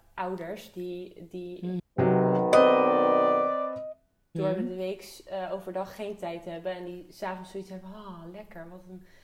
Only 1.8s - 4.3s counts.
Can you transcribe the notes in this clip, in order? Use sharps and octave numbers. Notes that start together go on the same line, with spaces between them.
B1 C3 D#3 F#3 B3
C4 B4 D5 D#5